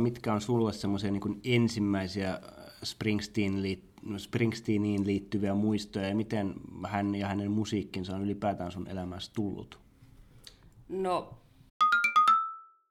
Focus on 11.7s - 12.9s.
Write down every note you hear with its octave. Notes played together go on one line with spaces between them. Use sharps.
D#6
F6
D7
D#6
E6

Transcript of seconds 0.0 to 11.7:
mitkä on sulle semmoisia niin ensimmäisiä Springsteen liittyen Springsteeniin liittyviä muistoja ja miten hän ja hänen musiikkinsa on ylipäätään sun elämässä tullut? No